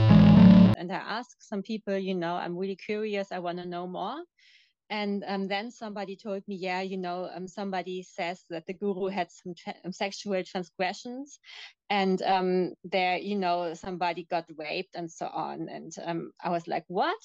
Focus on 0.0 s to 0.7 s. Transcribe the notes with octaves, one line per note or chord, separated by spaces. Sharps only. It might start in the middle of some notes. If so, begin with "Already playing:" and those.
Already playing: A2
A1 E3 G#3
A2 F#3 A3